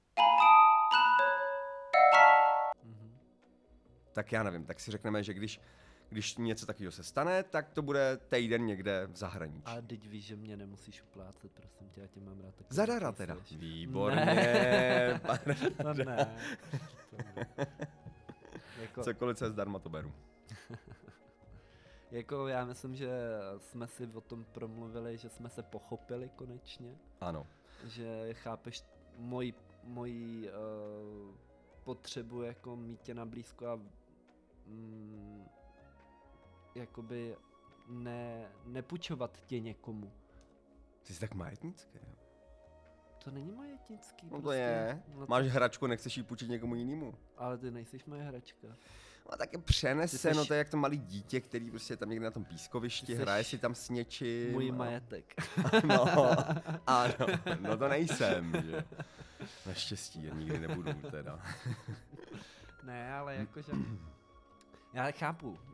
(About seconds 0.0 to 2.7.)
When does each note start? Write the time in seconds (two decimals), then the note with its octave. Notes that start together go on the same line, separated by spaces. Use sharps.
0.17 F5 G#5 A#5 B5
0.38 A5 D#6 D7
0.91 A#5 B5 F#6 E7
1.19 C#5
1.93 D5 D#5 F5 F#5 E6
2.12 F5 A5 A#5 C#6 F6 B6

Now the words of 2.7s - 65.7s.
Mm-hmm. Tak já nevím, tak si řekneme, že když když něco takového se stane, tak to bude týden někde v zahraničí. A teď víš, že mě nemusíš uplácet, prosím tě, já tě mám rád. Zadara teda. Výborně. Ne. to ne. Jako... Cokoliv, co je zdarma, to beru. jako já myslím, že jsme si o tom promluvili, že jsme se pochopili konečně. Ano. Že chápeš moji, moji uh, potřebu jako mít tě na blízko a mm, jakoby ne, nepůjčovat tě někomu. Ty jsi tak majetnický? To není majetnický. No prostě. to je. No Máš to... hračku, nechceš ji půjčit někomu jinému. Ale ty nejsiš moje hračka. No tak přenese, jsi... no to je jak to malý dítě, který prostě tam někde na tom pískovišti hraje si tam s něčím. Můj a... majetek. no, ano, no to nejsem, že. Naštěstí, já nikdy nebudu teda. ne, ale jakože... Já chápu,